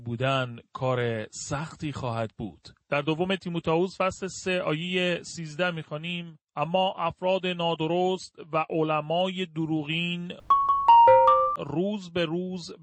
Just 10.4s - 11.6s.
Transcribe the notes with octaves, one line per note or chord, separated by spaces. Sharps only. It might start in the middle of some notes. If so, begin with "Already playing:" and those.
C#6
C#6
A#5
C5
D6